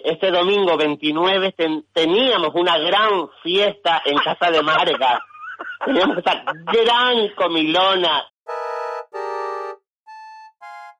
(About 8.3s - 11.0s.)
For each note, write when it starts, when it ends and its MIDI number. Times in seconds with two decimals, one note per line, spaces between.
8.48 8.99 70
8.48 8.99 71
8.48 8.99 75
8.48 8.99 76
8.48 8.99 80
8.48 8.99 81
9.14 9.71 67
9.14 9.71 68
9.14 9.71 70
9.14 9.71 74
9.14 9.71 81
9.14 9.71 82
10.07 10.46 81
10.62 10.89 77
10.62 10.89 80
10.62 10.89 84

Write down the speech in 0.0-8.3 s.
este domingo 29 ten- teníamos una gran fiesta en casa de Marga. Teníamos esa gran comilona